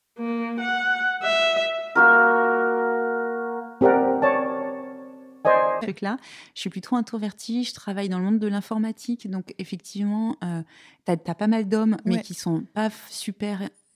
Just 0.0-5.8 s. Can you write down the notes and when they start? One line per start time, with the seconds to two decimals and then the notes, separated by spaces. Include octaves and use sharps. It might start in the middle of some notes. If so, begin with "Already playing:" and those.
0.18 A#3
0.60 F#5
1.23 E5
1.95 A#3 F#4 A#4
3.81 C4 G4 A#4 D5 F#5
4.22 C#5 D5 A5
5.45 C5 D5 D#5 G#5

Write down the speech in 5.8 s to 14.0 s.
truc-là. Je suis plutôt introvertie. Je travaille dans le monde de l'informatique, donc effectivement, euh, as pas mal d'hommes, mais qui sont pas super